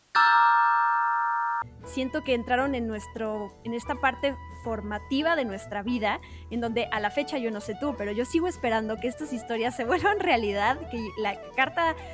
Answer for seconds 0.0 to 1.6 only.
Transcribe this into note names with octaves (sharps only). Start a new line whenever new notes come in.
A#5 D6 E6 F6 G6 A6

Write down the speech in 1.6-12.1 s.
siento que entraron en nuestro, en esta parte formativa de nuestra vida, en donde a la fecha yo no sé tú, pero yo sigo esperando que estas historias se vuelvan realidad, que la carta